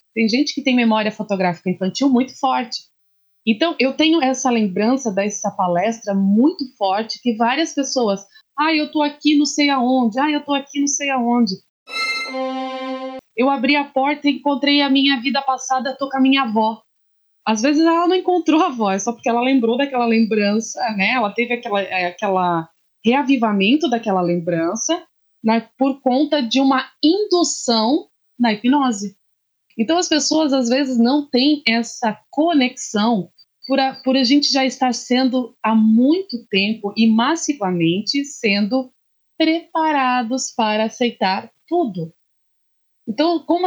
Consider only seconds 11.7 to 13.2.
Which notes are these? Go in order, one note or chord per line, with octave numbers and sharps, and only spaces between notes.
E6 C7
C4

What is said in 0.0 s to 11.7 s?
Tem gente que tem memória fotográfica infantil muito forte. Então, eu tenho essa lembrança dessa palestra muito forte que várias pessoas, ah, eu tô aqui não sei aonde, ah, eu tô aqui não sei aonde.